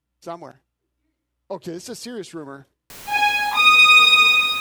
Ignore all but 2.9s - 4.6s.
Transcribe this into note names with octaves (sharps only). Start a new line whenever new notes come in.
G#5
D#6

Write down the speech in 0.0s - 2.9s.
somewhere. Okay, this is a serious rumor